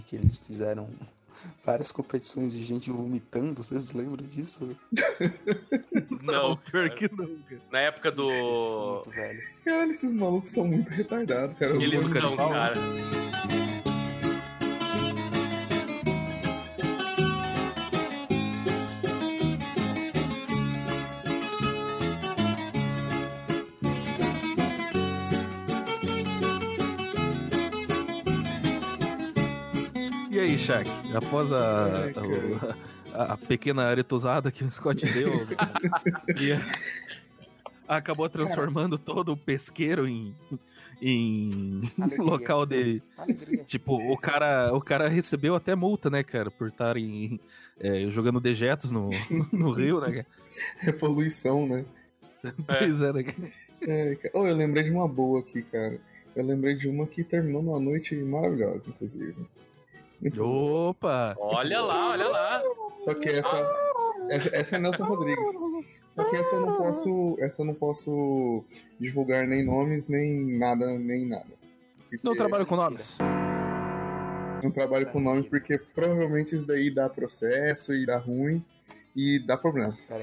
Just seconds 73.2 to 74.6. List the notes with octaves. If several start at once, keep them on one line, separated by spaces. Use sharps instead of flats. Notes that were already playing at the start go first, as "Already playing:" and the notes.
Already playing: G1 F#2 D3 F#3 B3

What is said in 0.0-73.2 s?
Que eles fizeram várias competições de gente vomitando? Vocês lembram disso? Não, pior que não, cara. na época Eu sou do. muito velho. Caralho, esses malucos são muito retardados, cara. Eles não, cara. Aí, Shaq? Após a, cara. a, a pequena aretosada que o Scott deu, e a- acabou transformando todo o pesqueiro em, em Alegria. local de. Alegria. Tipo, o cara, o cara recebeu até multa, né, cara, por estarem é, jogando dejetos no, no rio, né, cara? É poluição, né? Pois é, né, cara? É, cara. Oh, eu lembrei de uma boa aqui, cara. Eu lembrei de uma que terminou numa noite maravilhosa, inclusive. Opa! Olha lá, olha lá. Só que essa, essa. Essa é Nelson Rodrigues. Só que essa eu não posso. Essa eu não posso divulgar nem nomes, nem nada, nem nada. Porque Não trabalho com nomes.